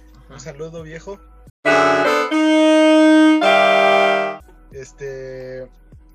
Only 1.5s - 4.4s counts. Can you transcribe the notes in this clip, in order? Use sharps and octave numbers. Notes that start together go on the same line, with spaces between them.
F#2 D3 F#4 G#4 E5
B3 D4 A4 C5
D#4
D#3 G3 G4 E5 F5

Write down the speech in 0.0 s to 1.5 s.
un saludo viejo.